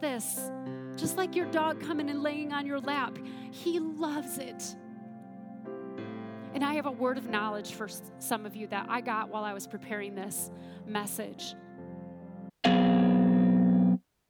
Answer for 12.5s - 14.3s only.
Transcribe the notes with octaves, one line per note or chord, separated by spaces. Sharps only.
F#3 B3 C4 G#4 F5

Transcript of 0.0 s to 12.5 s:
this. Just like your dog coming and laying on your lap, he loves it. And I have a word of knowledge for some of you that I got while I was preparing this message.